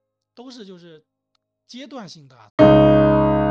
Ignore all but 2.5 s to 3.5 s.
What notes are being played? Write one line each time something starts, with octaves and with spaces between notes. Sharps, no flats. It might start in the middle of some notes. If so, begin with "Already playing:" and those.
C#2 C#3 D#4